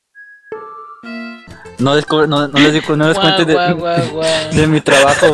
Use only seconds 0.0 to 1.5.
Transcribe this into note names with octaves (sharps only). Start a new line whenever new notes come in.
G#6
A4 D6 E6 F6
A#3 F4 E5 F6